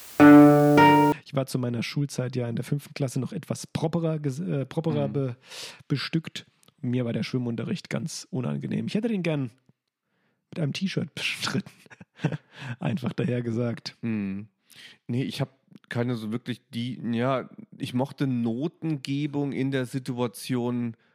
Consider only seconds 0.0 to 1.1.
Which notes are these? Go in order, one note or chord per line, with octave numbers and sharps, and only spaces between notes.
D3
A#4